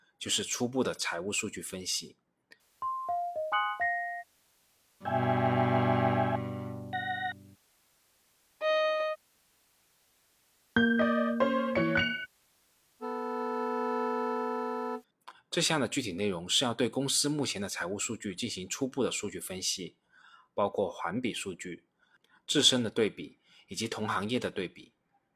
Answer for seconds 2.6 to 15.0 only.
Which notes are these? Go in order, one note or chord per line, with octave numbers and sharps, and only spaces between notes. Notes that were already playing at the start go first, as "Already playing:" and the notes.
C6
F5
D#5
G#5 C6 D#6 F#6 C#7 F#7
F5 A#6 C7
G2 B2 E5 G5 G#5
F#5 A#6
D#5
A#3 G6
D5 D#5
C#4 C5
E3 C#5 C#7
F#6 C#7 F7
B3 A4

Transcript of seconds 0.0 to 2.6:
就是初步的财务数据分析。